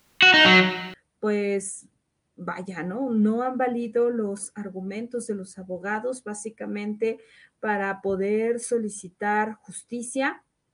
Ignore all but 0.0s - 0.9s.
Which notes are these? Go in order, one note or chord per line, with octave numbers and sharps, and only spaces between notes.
F#4
D#4
F#3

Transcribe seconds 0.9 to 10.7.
pues vaya, ¿no? No han valido los argumentos de los abogados básicamente para poder solicitar justicia,